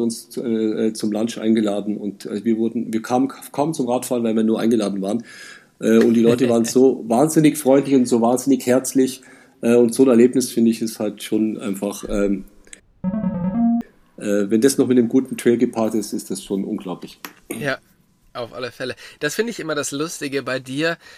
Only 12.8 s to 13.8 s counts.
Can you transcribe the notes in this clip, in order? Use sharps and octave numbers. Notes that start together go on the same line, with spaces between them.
F#3
A3
F#3
F3
F#3
A#3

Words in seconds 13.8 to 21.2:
äh, wenn das noch mit einem guten Trail gepaart ist, ist das schon unglaublich. Ja, auf alle Fälle. Das finde ich immer das Lustige bei dir.